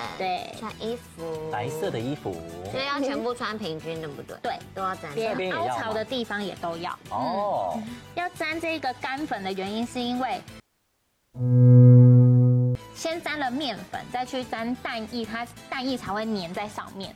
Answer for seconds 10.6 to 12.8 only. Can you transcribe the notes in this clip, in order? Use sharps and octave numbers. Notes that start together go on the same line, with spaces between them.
B2